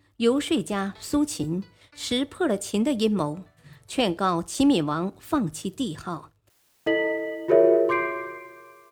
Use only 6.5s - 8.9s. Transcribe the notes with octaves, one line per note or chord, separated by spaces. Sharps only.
E4 A4 D#5 B6 F#7
F4 F#4 G#4 A#4 C#5 E5
C6 D6 G6 C7 D7